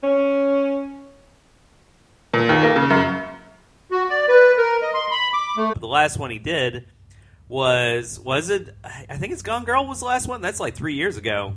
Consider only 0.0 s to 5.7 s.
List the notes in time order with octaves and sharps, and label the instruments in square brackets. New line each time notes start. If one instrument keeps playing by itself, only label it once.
[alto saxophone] C#4
[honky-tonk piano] A#2
D#2
A#3
C#3
F#2
[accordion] F#4
D5
B4
A#4
D#5
C6
B5
D6
A3